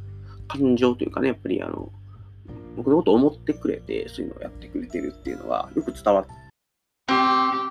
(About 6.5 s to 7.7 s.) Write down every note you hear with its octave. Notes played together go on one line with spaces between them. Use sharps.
C4 G4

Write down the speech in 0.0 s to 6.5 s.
感情というかね、やっぱりあの、僕のことを思ってくれて、そういうのをやってくれてるっていうのは、よく伝わって